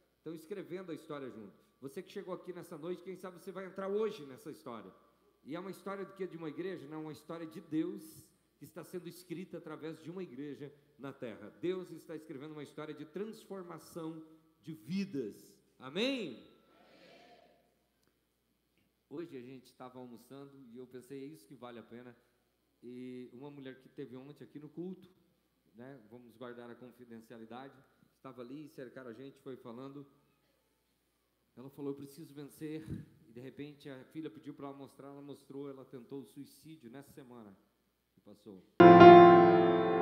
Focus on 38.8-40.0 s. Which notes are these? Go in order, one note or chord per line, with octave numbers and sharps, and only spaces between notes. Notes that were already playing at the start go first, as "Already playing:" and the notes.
Already playing: A2 F3 C4 E4 F4
F4